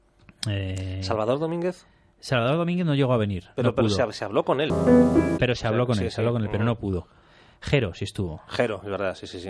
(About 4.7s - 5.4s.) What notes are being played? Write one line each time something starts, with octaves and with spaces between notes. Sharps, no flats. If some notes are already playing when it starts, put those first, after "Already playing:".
Already playing: F2 C#3 E3 G3
B3
E4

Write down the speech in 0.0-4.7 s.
Eh, Salvador Domínguez, Salvador Domínguez no llegó a venir. pero, no pero se, se habló con él.